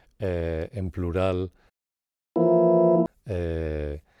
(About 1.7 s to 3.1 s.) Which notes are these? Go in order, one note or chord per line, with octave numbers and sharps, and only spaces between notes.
E3 F3 A#3 E4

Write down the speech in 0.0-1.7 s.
eh, en plural